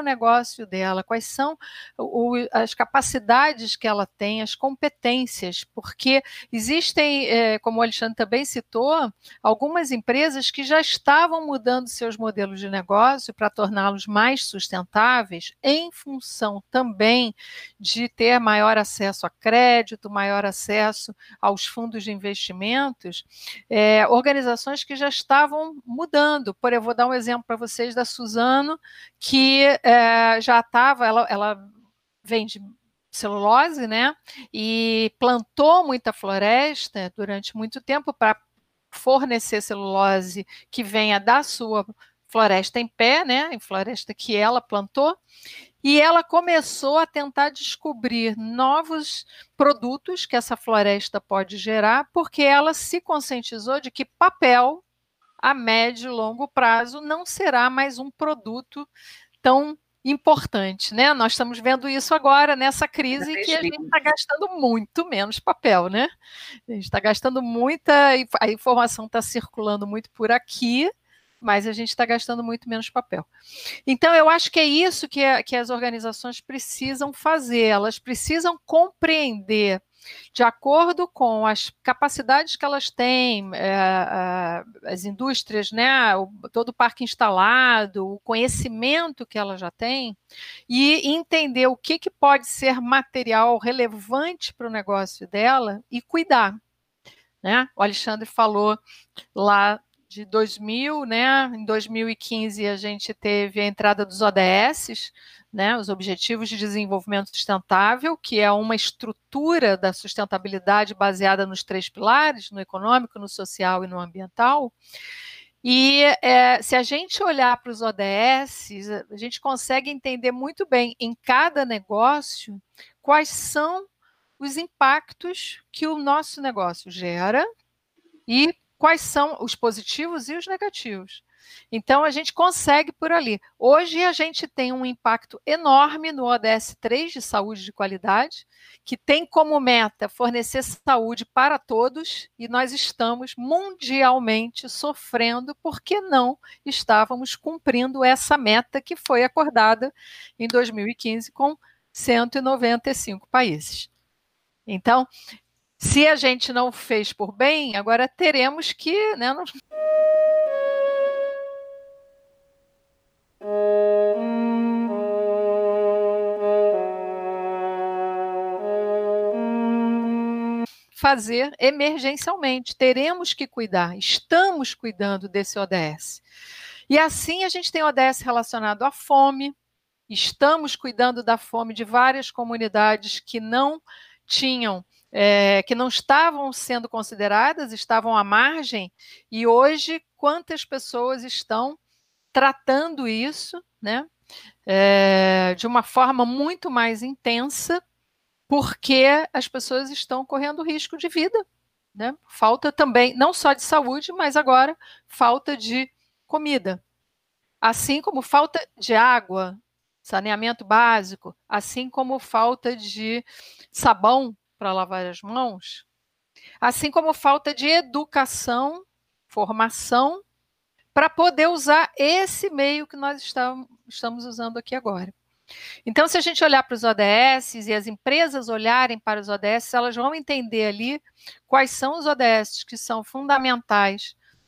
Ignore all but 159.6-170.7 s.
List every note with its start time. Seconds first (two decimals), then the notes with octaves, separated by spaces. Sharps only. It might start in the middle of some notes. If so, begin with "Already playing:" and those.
159.74 D#5
160.49 C#5
163.44 G#3
164.17 A#3
164.92 G#3
166.39 G#3
166.76 F#3
168.61 G#3
169.34 A#3
170.08 A#3